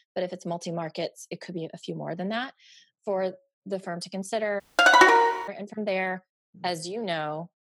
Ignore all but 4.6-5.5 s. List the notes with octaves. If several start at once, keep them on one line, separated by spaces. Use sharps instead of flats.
F5
F#5
B5
F#4
A#4